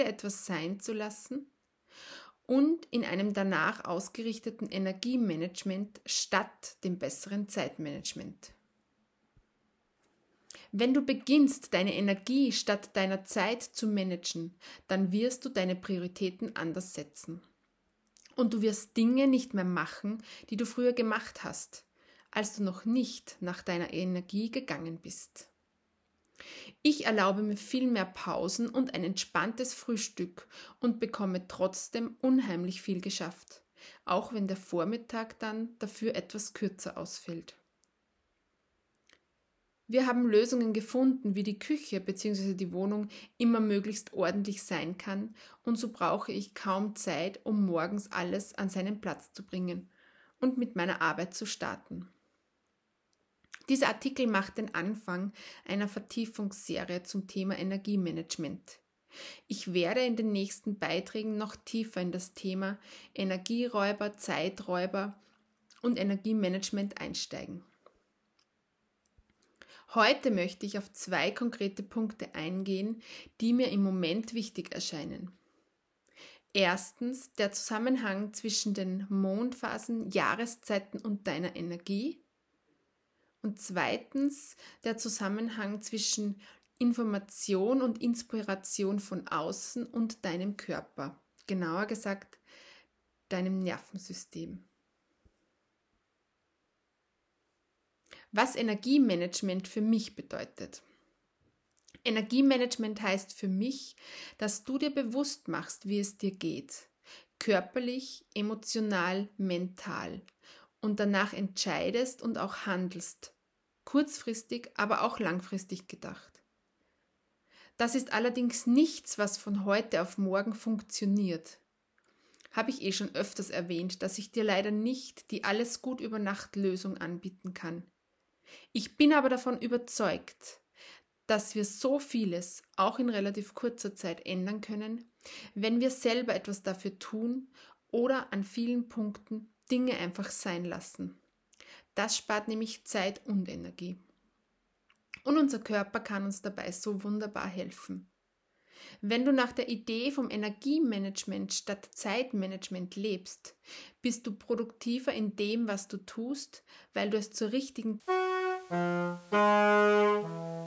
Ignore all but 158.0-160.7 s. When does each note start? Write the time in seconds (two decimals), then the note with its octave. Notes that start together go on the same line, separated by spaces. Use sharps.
158.07 F#4
158.71 F3
159.31 G#3
160.24 E3